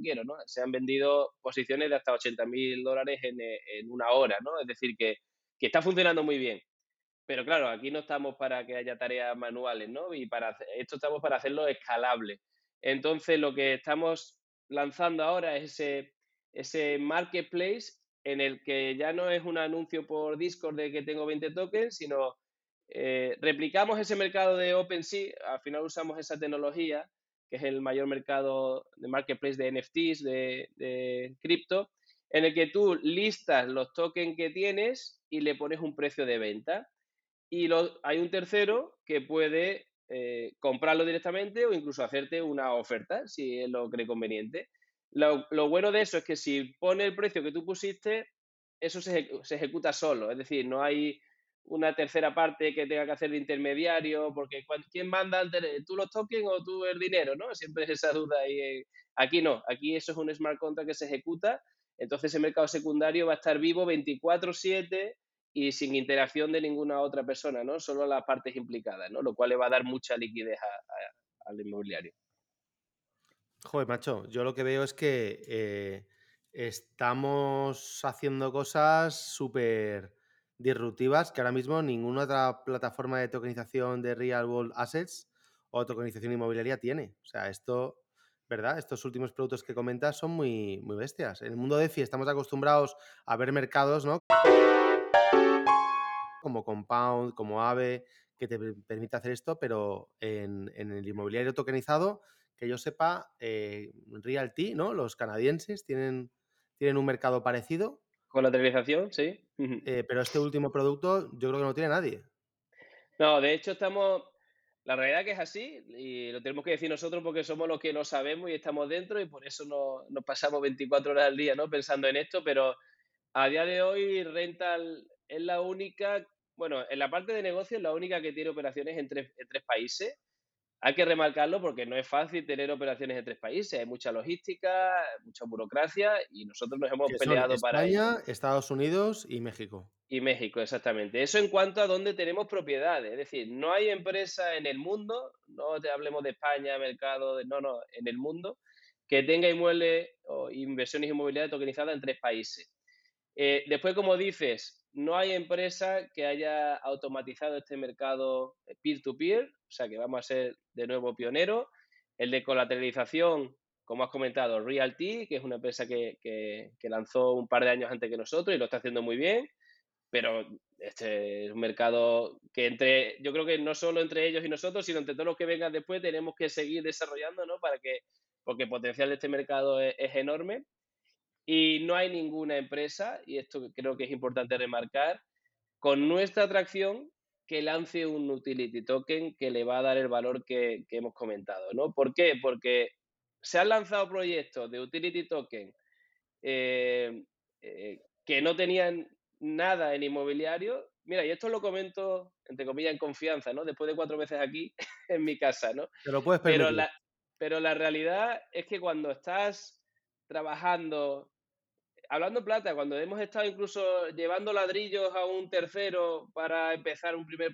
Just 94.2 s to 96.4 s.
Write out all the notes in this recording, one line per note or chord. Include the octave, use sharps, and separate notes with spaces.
E5 A#5 C6 C#6 E6 F#6
D#4 F#4 G4 A4 B4 C5
D5 F5 G5 A#5 G#6
C#4 F#4 G4 A4
G#5 C6 C#6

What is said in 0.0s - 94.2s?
quiero, ¿no? Se han vendido posiciones de hasta 80 mil dólares en, en, una hora, ¿no? Es decir, que, que está funcionando muy bien. Pero claro, aquí no estamos para que haya tareas manuales, ¿no? Y para esto estamos para hacerlo escalable. Entonces, lo que estamos lanzando ahora es ese, marketplace en el que ya no es un anuncio por Discord de que tengo 20 tokens, sino eh, replicamos ese mercado de OpenSea, al final usamos esa tecnología, que es el mayor mercado de marketplace de NFTs, de cripto, en el que tú listas los tokens que tienes y le pones un precio de venta. Y hay un tercero que puede eh, comprarlo directamente o incluso hacerte una oferta, si es lo cree conveniente. Lo, bueno de eso es que si pone el precio que tú pusiste, eso se, ejecuta solo. Es decir, no hay una tercera parte que tenga que hacer de intermediario, porque ¿quién manda tú los tokens o tú el dinero? ¿no? Siempre es esa duda. Y, aquí no, aquí eso es un smart contract que se ejecuta. Entonces el mercado secundario va a estar vivo 24/7 y sin interacción de ninguna otra persona, ¿no? Solo las partes implicadas, ¿no? Lo cual le va a dar mucha liquidez al inmobiliario. Joder, macho, yo lo que veo es que eh, estamos haciendo cosas súper disruptivas que ahora mismo ninguna otra plataforma de tokenización de real world assets o tokenización inmobiliaria tiene. O sea, esto ¿verdad? Estos últimos productos que comentas son muy, muy bestias. En el mundo de DeFi estamos acostumbrados a ver mercados, ¿no?